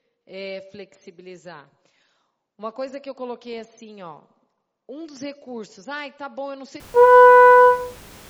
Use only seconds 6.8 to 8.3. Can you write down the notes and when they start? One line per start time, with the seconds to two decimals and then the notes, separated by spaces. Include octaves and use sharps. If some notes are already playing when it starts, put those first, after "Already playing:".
6.96 B4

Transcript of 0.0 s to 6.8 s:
é, flexibilizar. Uma coisa que eu coloquei assim, ó, um dos recursos. Ai, tá bom, eu não sei